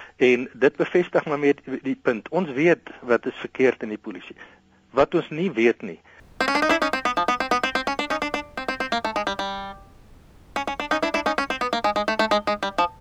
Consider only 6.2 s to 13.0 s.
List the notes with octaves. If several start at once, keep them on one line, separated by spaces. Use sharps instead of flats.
C4
C#4
D4
D#4
D4 E4
C#4 D#4
C4
B3
F3
B3
C4
B3
C4
C4
C#4
D4
C#4 D#4
D4
D4
C4
C4
C4
A#3
A3
G#3
G3
G3
C#4
C#4
D4
C#4 D#4
D4 E4
D4 E4
C#4 D#4
C#4
C4
B3
A#3
G#3
G#3
A3
A3
G#3
G#3
G3
F3